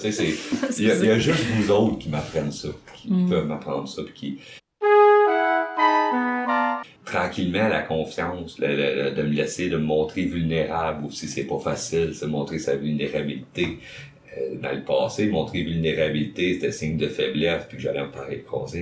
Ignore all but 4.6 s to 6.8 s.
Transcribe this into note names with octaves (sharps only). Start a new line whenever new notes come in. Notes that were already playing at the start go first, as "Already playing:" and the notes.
G#4
E4 F#5
D#4 G#4 A5 B5
B3
D5 F5 A5 A#5 C6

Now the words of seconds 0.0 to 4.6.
Tu sais, c'est il y, a- il y a juste vous autres qui m'apprennent ça, qui Mm. peuvent m'apprendre ça, puis qui